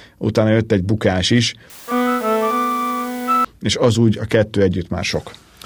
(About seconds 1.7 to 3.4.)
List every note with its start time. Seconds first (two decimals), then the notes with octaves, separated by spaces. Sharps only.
1.88 B3 D6
2.06 E6
2.23 A3 E6
2.41 D6
2.58 B3
3.28 E6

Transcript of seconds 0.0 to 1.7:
utána jött egy bukás is,